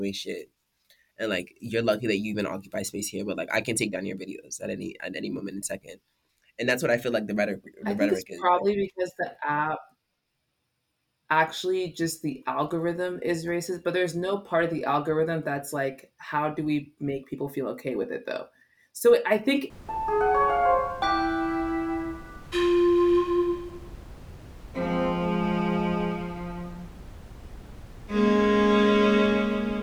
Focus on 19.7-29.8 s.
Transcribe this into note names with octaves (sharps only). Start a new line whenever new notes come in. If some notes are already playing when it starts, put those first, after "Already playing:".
A5
G#4
F#5
C#5
F5
C5
E4 G5 D6 F#6 B6
F4
F3 G#3 A#3 C4
G#3
G#3 A#3 C#4